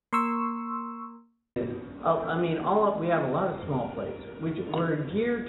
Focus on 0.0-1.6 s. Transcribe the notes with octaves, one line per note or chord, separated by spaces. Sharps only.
A#3 C6 C#6 E6